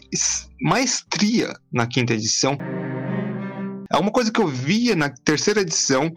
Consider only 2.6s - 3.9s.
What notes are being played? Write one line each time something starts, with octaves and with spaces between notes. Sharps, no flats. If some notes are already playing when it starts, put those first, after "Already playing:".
Already playing: C3 D#3 F#3
F#3 G#3
G3